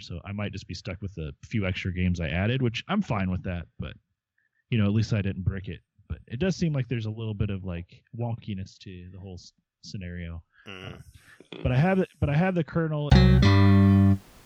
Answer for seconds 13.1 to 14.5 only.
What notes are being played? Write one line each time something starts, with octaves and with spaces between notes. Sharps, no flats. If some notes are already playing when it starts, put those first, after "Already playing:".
C2 F#3
G2 G3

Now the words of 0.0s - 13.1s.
So I might just be stuck with the few extra games I added, which I'm fine with that. But, you know, at least I didn't brick it. But it does seem like there's a little bit of like wonkiness to the whole s- scenario. Mm. But I have it. But I have the kernel.